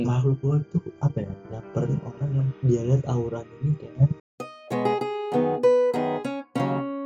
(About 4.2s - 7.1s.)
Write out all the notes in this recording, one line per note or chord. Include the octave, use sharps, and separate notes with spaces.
D#5
B2 G#3 B3 C#5
G#4
G#4
F#2 D#3 B3
B4
F#2 D#3 B3 G#4
C#4
D#2 C#3 F#3 C#4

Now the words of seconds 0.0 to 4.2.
makhluk gaib itu apa ya? Nyamperin orang yang dia lihat aura ini kayak